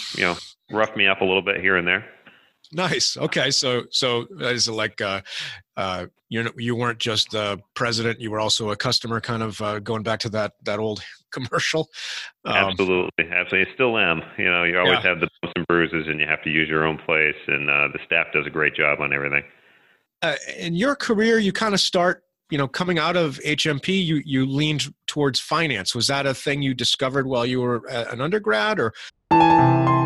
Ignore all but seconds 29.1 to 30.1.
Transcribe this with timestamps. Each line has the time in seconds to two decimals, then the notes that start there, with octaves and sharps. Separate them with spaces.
29.31 E3 A5
29.40 G#5
29.50 A5
29.58 C3
29.87 C6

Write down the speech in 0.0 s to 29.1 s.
you know, rough me up a little bit here and there. Nice. Okay. So, so is it like uh, uh, you you weren't just the president; you were also a customer. Kind of uh, going back to that that old commercial. Um, absolutely, absolutely. I still am. You know, you always yeah. have the bumps and bruises, and you have to use your own place. And uh, the staff does a great job on everything uh, in your career, you kind of start, you know, coming out of HMP, you you leaned towards finance. Was that a thing you discovered while you were an undergrad, or